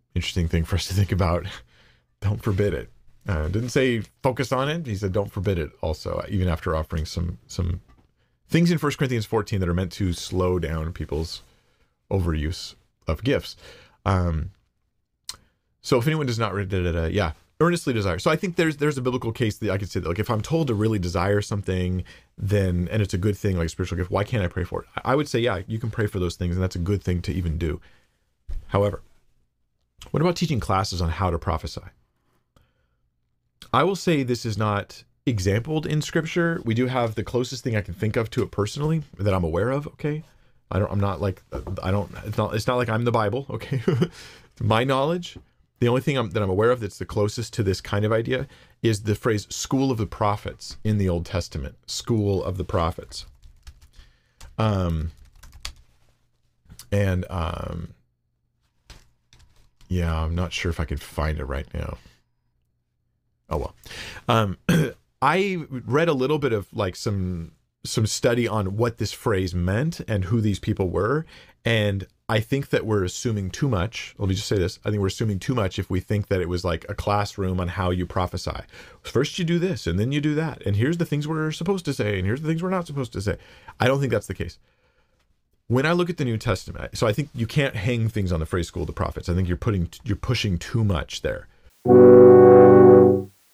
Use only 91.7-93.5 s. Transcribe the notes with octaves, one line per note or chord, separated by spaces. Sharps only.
G2 B2 B3 F#4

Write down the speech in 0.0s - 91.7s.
interesting thing for us to think about. don't forbid it. Uh, didn't say focus on it. He said don't forbid it also, even after offering some some things in 1 Corinthians 14 that are meant to slow down people's overuse of gifts. Um, so if anyone does not, da, da, da, yeah, earnestly desire. So I think there's there's a biblical case that I could say that like if I'm told to really desire something, then and it's a good thing like spiritual gift, why can't I pray for it? I would say yeah, you can pray for those things, and that's a good thing to even do. However, what about teaching classes on how to prophesy? I will say this is not exampled in scripture. We do have the closest thing I can think of to it personally that I'm aware of. Okay. I don't, I'm not like, I don't, it's not, it's not like I'm the Bible. Okay. My knowledge, the only thing I'm, that I'm aware of that's the closest to this kind of idea is the phrase school of the prophets in the Old Testament. School of the prophets. Um, and, um, yeah, I'm not sure if I could find it right now. Oh well. Um, I read a little bit of like some some study on what this phrase meant and who these people were, and I think that we're assuming too much. Let me just say this: I think we're assuming too much if we think that it was like a classroom on how you prophesy. First, you do this, and then you do that, and here's the things we're supposed to say, and here's the things we're not supposed to say. I don't think that's the case when I look at the New Testament, so I think you can't hang things on the phrase "school of the prophets." I think you're putting you're pushing too much there.